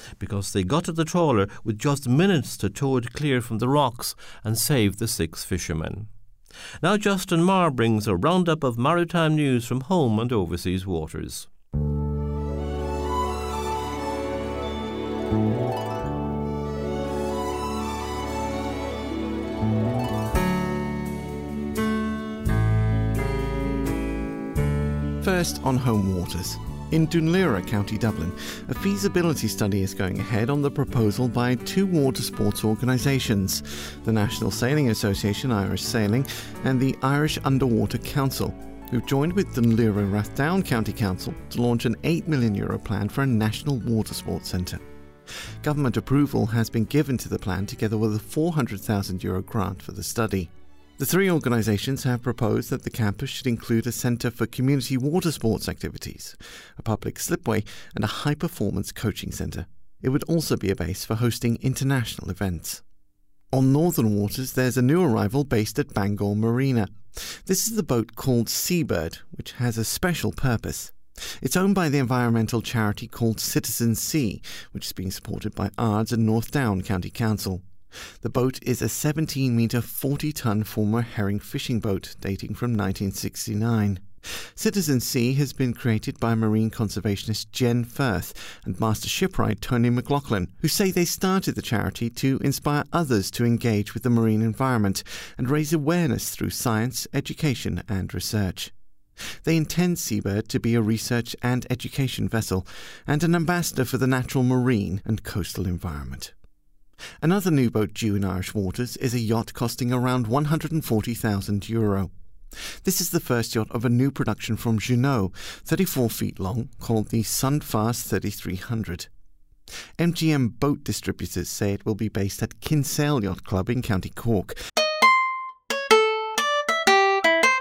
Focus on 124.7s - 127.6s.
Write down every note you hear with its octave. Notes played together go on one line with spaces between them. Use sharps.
D#5
C6
C#5
A4
D5
E5
G4
E4
C5